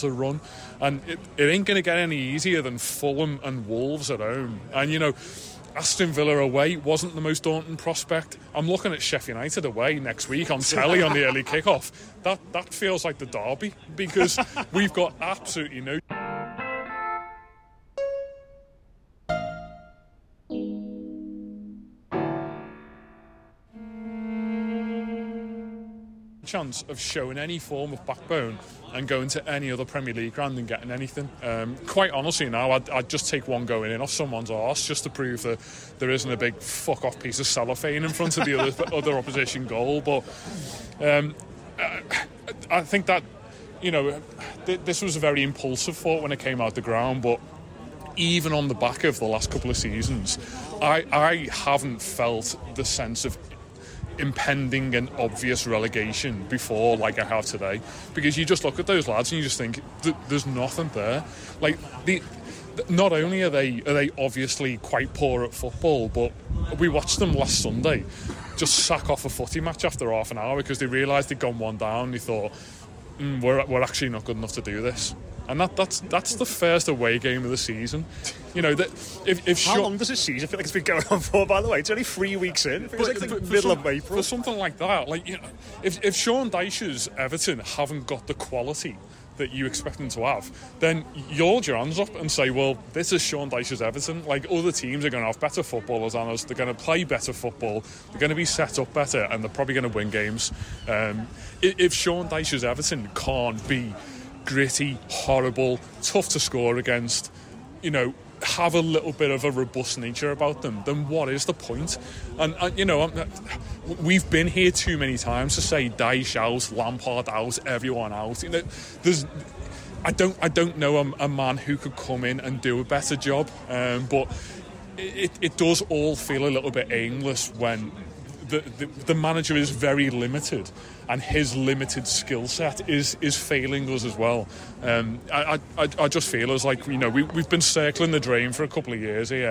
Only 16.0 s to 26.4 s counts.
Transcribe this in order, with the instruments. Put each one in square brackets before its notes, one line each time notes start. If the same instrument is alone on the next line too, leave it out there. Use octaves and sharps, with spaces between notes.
[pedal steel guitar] D3 G3 A#3 F4 A4
A#3 C4 C5 E5
F4 A4
[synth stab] C#5
A1 D#5 F5 F6
[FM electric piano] G#3 A#3 B3 D#4
[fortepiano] A1 D3 E3 F#3
[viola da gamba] A3 A#3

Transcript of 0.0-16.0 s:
of run, and it, it ain't going to get any easier than Fulham and Wolves at home. And you know, Aston Villa away wasn't the most daunting prospect. I'm looking at Sheffield United away next week on telly on the early kickoff. That that feels like the derby because we've got absolutely no